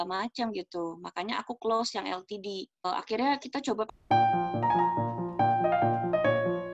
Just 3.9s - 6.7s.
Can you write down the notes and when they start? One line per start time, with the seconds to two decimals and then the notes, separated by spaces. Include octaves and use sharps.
4.10 A#2 G5
4.33 F3
4.54 A#2
4.63 A#5
4.70 G#5
4.74 F3 A#5
4.97 A#2
5.18 F3
5.39 A#2 G5
5.60 F3 D#5
5.72 F5
5.82 A#2 G5
6.03 F3
6.13 D#5
6.24 A#2 C#5
6.45 F3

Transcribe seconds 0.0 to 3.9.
macam gitu. Makanya aku close yang LTD. Akhirnya kita coba